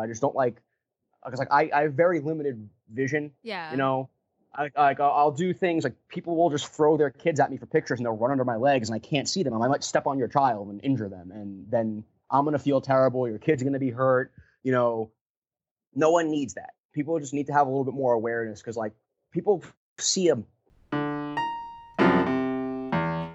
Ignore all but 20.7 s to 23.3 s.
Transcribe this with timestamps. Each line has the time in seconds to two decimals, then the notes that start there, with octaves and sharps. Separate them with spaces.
20.92 D3
21.37 A#5
21.99 C2 F#2 C3 F3
22.26 C3
22.92 E2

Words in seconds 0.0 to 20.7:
I just don't like because like I, I have very limited vision. yeah. You know, I, like I'll, I'll do things like people will just throw their kids at me for pictures and they'll run under my legs and I can't see them and I might step on your child and injure them and then I'm gonna feel terrible. Your kid's gonna be hurt. You know, no one needs that. People just need to have a little bit more awareness because like people see a,